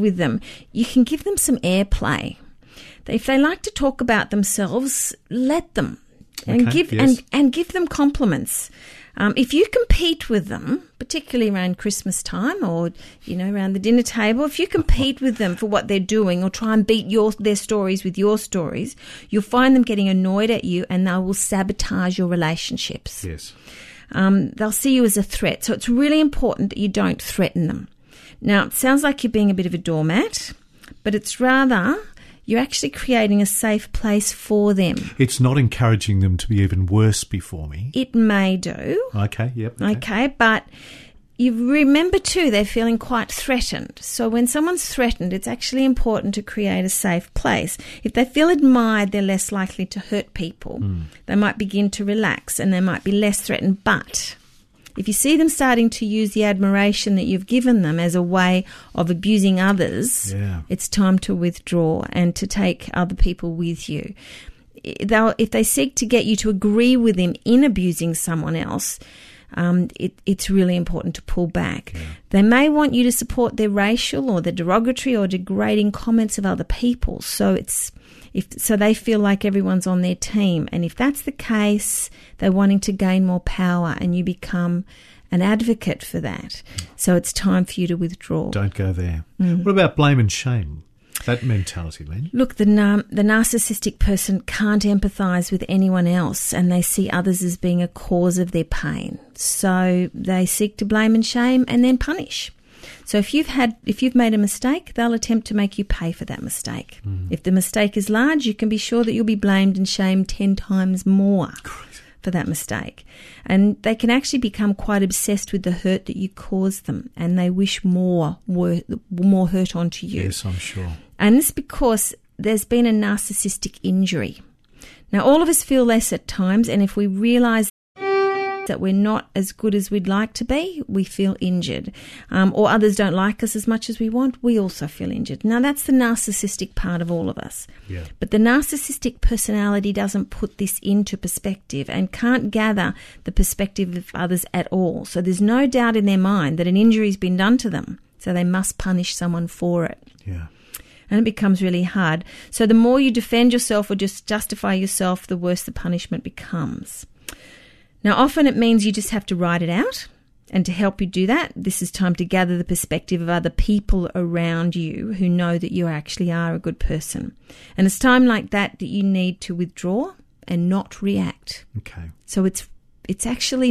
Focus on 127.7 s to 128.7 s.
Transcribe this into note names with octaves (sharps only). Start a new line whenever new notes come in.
G4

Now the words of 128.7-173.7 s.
that we're not as good as we'd like to be, we feel injured. Um, or others don't like us as much as we want, we also feel injured. Now, that's the narcissistic part of all of us. Yeah. But the narcissistic personality doesn't put this into perspective and can't gather the perspective of others at all. So there's no doubt in their mind that an injury's been done to them, so they must punish someone for it Yeah. And it becomes really hard. So the more you defend yourself or just justify yourself, the worse the punishment becomes. Now, often it means you just have to write it out. And to help you do that, this is time to gather the perspective of other people around you who know that you actually are a good person. And it's time like that that you need to withdraw and not react. Okay. So it's it's actually